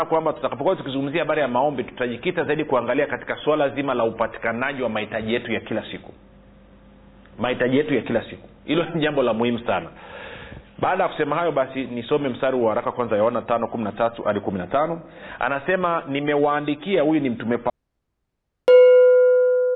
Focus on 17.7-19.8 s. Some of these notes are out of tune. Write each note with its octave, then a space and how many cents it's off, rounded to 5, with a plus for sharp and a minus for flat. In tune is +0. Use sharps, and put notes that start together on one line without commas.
B4 +25